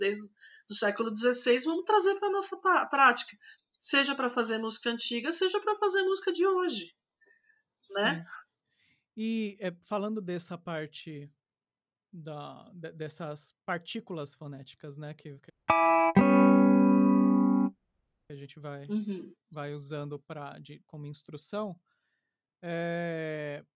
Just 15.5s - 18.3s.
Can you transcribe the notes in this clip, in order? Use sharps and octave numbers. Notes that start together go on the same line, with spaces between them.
E4 G#5 D6
G3 B3 C#4